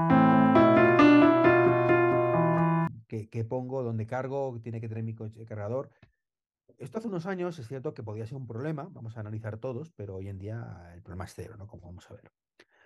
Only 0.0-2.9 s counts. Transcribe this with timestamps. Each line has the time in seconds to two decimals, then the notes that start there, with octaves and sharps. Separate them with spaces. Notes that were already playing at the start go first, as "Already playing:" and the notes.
Already playing: E3
0.10 A2 C4
0.32 A2
0.55 B2 E4
0.76 B2 F4
0.99 B2 D4
1.21 B2 E4
1.44 B2 F4
1.66 B2
1.89 B2 F4
2.12 B2
2.33 E3
2.57 E3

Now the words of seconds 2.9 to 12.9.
qué, qué pongo? ¿Dónde cargo? ¿Tiene que tener mi coche cargador? Esto hace unos años es cierto que podía ser un problema, vamos a analizar todos, pero hoy en día el problema es cero, ¿no? Como vamos a ver.